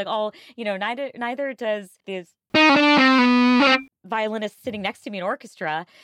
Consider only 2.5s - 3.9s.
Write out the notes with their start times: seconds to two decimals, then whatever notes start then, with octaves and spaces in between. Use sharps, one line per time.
2.55 D#4
2.69 C#4
2.76 D4
2.98 C4
3.18 B3
3.60 C#4
3.67 C4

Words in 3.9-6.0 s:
violinist sitting next to me in orchestra.